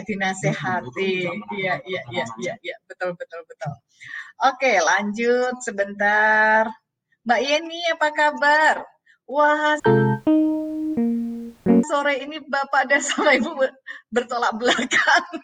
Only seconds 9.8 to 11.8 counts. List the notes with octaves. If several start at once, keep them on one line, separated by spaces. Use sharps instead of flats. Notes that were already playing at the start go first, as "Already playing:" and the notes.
C3 G#3 F4 A4 A#5 G6
D#4
A#3
F#3 A3 A#3 C#4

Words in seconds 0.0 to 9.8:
dinasehati. Iya, iya, iya, iya, iya, betul, betul, betul. Oke, lanjut sebentar. Mbak Yeni, apa kabar? Wah,